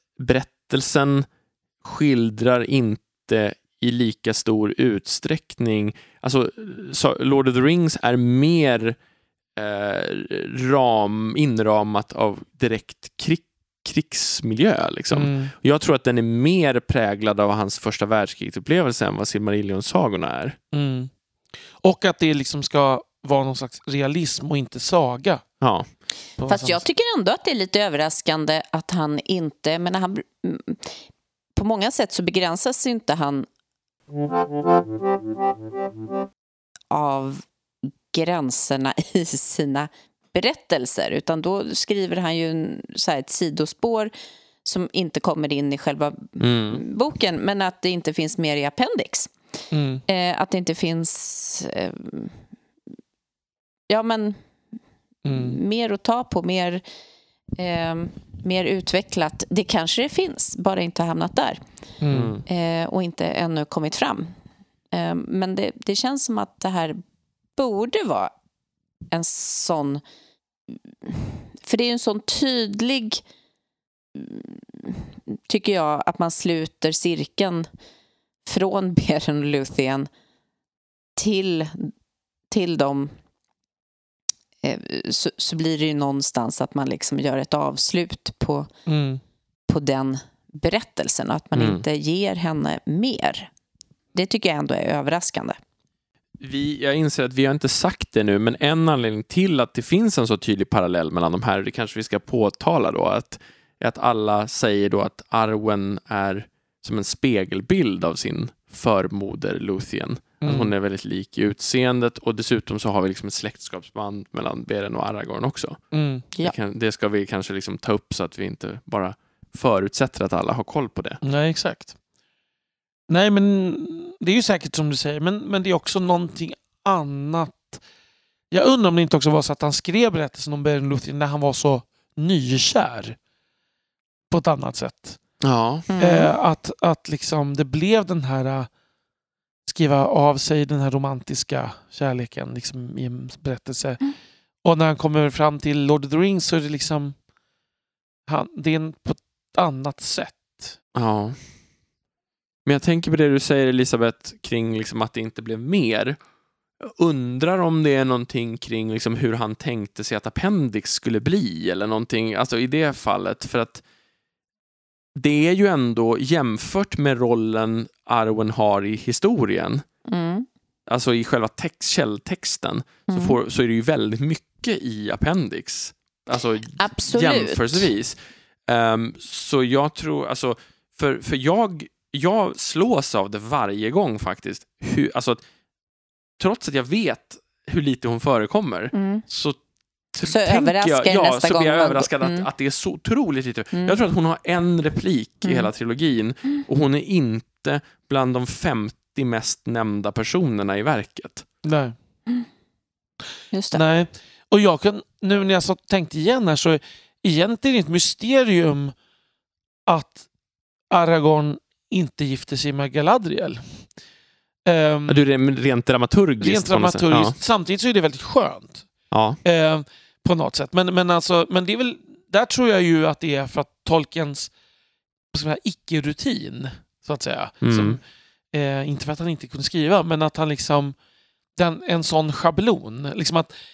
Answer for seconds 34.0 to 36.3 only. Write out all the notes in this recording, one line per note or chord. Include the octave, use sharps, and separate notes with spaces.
D3
F3 C4 F4 A4
D3
F3 C4 F4 A4
A2
G3 C4 G4
A2
G3 C4 G4
A2
G3 C4 G4
A2
G3 C4 G4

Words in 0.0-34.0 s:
berättelsen skildrar inte i lika stor utsträckning... Alltså, så Lord of the Rings är mer eh, ram, inramat av direkt krig, krigsmiljö. Liksom. Mm. Jag tror att den är mer präglad av hans första världskrigsupplevelse än vad Silmarillion-sagorna är. Mm. Och att det liksom ska vara någon slags realism och inte saga. Ja, Fast jag tycker ändå att det är lite överraskande att han inte... Men han, på många sätt så begränsas inte han